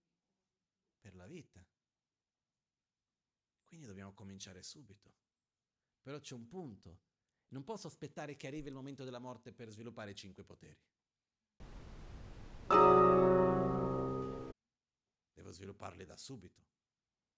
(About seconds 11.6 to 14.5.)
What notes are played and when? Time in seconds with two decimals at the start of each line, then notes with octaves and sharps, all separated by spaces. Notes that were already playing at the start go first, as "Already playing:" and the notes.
12.71 C2 F#3 E4 G#4 D5 A#5 D#6 E6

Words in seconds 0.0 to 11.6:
Per la vita. Quindi dobbiamo cominciare subito. Però c'è un punto. Non posso aspettare che arrivi il momento della morte per sviluppare i cinque poteri.